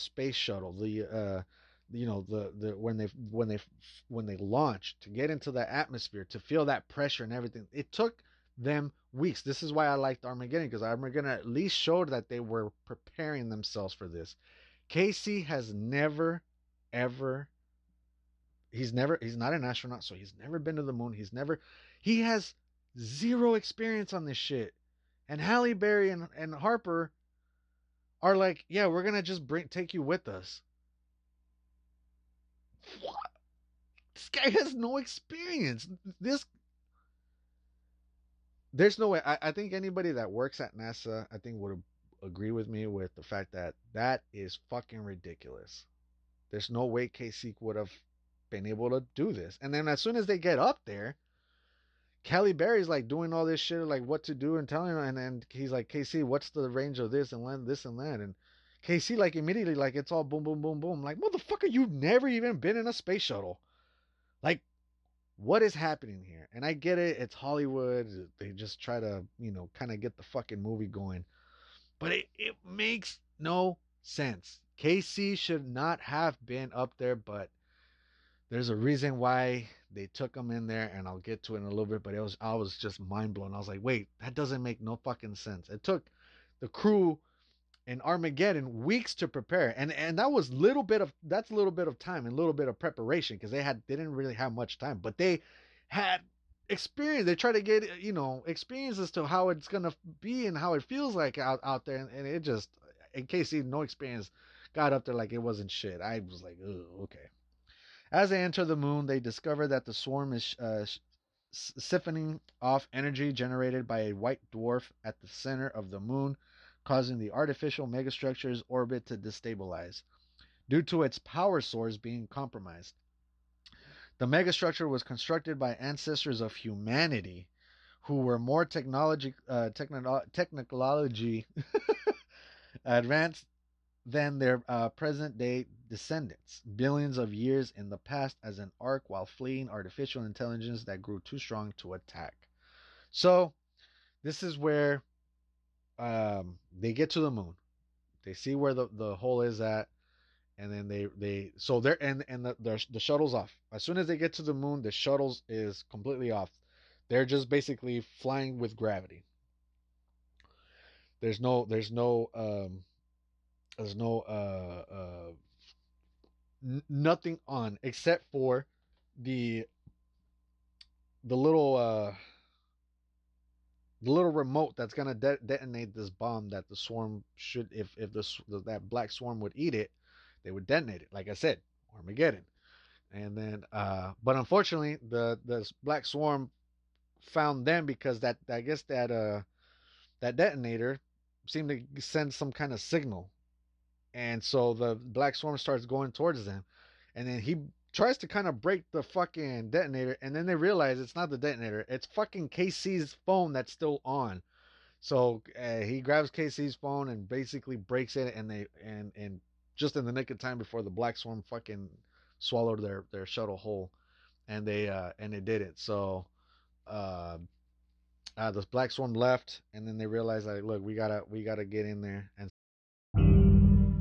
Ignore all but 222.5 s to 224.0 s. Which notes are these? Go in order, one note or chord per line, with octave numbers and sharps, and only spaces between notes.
G#1 C#2 F#2 D#3 G3